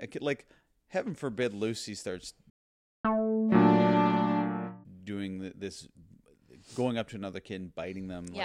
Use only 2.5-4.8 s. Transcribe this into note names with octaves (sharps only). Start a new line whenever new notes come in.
A3
A#2 F#3 D4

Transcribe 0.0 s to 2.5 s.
a kid? Like, heaven forbid, Lucy starts